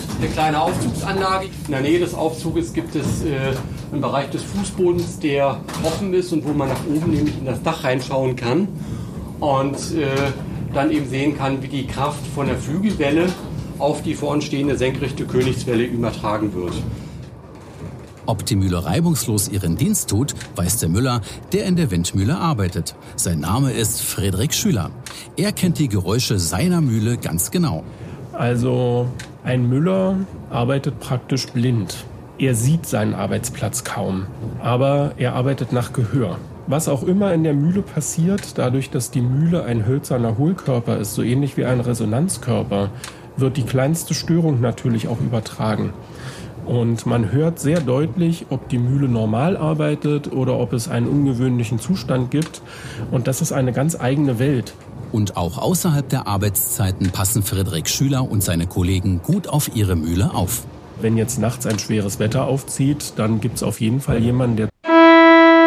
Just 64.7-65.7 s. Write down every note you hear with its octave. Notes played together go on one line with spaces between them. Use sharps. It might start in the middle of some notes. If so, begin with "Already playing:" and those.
E4